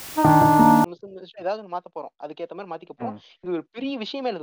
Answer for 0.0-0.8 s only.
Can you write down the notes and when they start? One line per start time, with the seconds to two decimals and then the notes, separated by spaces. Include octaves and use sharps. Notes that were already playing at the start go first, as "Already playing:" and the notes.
0.17 D#4
0.24 D#3 D4
0.42 D#3
0.59 A#3